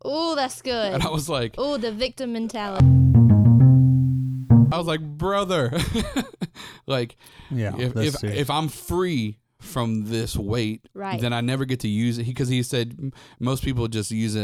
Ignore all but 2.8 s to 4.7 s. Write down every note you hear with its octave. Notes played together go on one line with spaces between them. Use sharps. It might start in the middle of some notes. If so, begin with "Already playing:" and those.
Already playing: F2 C3 C4
A#2 A#3
G#2 G#3
A#2 A#3
C3 C4
A#2 C#3 A#3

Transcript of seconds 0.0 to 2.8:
Oh that's good. And i was like oh the victim mentality.